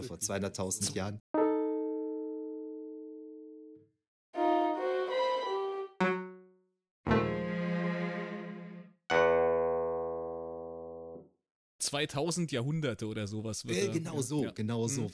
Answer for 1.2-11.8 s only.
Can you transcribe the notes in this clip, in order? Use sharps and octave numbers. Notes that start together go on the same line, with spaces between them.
D#4 A4
D#4 F4
F#4 C5
C5 B5
G4
F#3
D#2 A#2 F3 G#3 A3
E2 F#5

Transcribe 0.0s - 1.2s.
vor 200.000 Jahren.